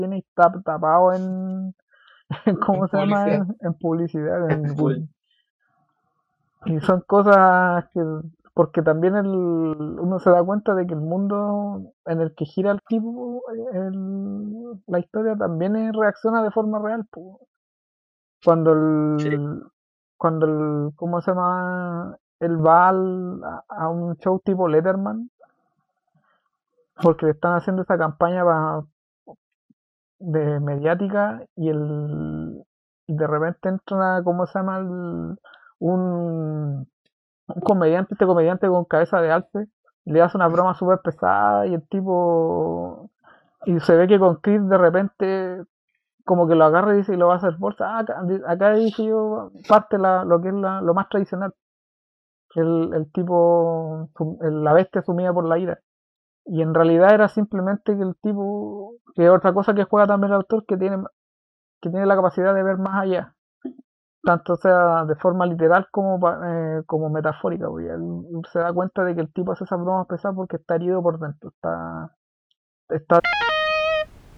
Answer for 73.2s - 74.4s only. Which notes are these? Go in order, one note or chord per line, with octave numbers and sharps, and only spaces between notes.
F5
G#5
A#4
D#5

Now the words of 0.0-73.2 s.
tiene y está tapado en, en ¿cómo en se publicidad. llama? En, en publicidad. En, y son cosas que porque también el, uno se da cuenta de que el mundo en el que gira el tipo, el, la historia también reacciona de forma real. Cuando el, sí. cuando el, ¿cómo se llama? Él va al, a, un show tipo Letterman, porque le están haciendo esa campaña para, de mediática y el y de repente entra, ¿cómo se llama? El- un, un comediante, este comediante con cabeza de alce, le hace una broma súper pesada y el tipo, y se ve que con Chris de repente como que lo agarra y dice y lo va a hacer bolsa. Ah, acá, acá dije yo parte la, lo que es la- lo más tradicional. El, el tipo, la bestia sumida por la ira. Y en realidad era simplemente que el tipo, que otra cosa que juega también el autor, que tiene, que tiene la capacidad de ver más allá. Tanto sea de forma literal como, eh, como metafórica. se da cuenta de que el tipo hace esas bromas pesadas porque está herido por dentro, está, está